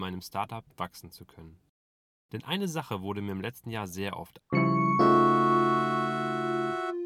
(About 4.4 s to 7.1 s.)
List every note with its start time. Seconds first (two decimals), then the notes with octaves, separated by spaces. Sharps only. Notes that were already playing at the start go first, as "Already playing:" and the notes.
4.53 C#3 F3 G3 E4 C#6 C#7
4.99 C#3 A3 D#4 F4 F#4 E5